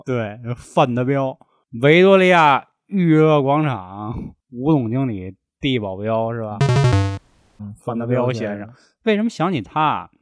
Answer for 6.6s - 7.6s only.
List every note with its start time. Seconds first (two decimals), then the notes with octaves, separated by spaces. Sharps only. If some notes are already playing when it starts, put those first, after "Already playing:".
6.61 C#3
6.69 B2
6.77 C#3
6.85 B2
6.93 G2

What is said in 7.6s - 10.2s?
嗯范德彪彪先生为什么想起他？